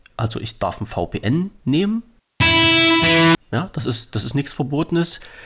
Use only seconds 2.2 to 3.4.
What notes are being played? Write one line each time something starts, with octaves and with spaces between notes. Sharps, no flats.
E4
E3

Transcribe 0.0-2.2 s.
Also ich darf ein VPN nehmen,